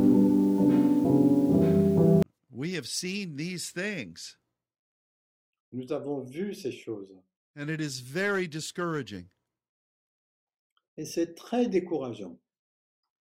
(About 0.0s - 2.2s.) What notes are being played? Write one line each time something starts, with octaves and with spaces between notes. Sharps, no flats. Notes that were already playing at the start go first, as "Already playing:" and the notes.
Already playing: B2 G3 B3 D4
B2 G3 B3 D4
C#3 F#3 B3 D4
C#3 F#3 B3 D4
F#2 E3 G3
F#2 E3 G3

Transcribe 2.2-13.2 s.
we have seen these things Nous avons vu ces choses. and it is very discouraging Et c'est très décourageant.